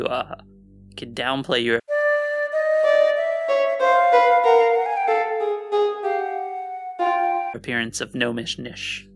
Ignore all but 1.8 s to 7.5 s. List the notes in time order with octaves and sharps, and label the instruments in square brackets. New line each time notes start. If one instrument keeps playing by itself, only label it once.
[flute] D5
D#5
[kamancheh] D5
[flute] E5
[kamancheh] C#5
[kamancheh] C5 [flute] F5
[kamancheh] B4
[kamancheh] A#4 [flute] F#5
[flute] F5
F#5
G#5
G5
[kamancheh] A4 [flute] F5
[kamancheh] G#4
G#4
[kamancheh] G4 [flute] F5
[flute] F#5
[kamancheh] F4 [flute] G5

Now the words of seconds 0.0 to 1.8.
uh, could downplay your